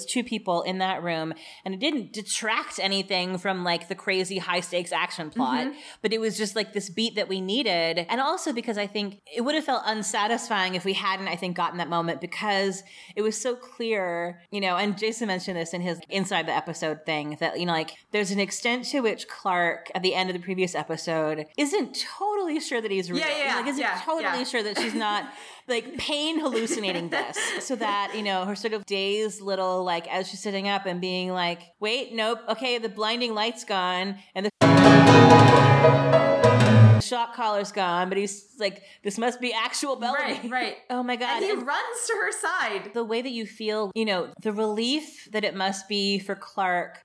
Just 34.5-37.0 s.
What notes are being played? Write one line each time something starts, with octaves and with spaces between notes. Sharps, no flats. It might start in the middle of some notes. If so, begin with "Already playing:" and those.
C#3 E3 C#4 E4
F#3
C#3 E3 E4 G#4
B2 D#3 G#4 B4
D#3 G#4 B4
C#3
B2
C#3 G#4 B4
B4 D#5
C#5 E5
B2 B4 D#5
B2
A2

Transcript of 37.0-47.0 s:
shock collar's gone but he's like this must be actual Bellamy Right, right. oh my god and he And runs to her side. the way that you feel, you know, the relief that it must be for Clarke,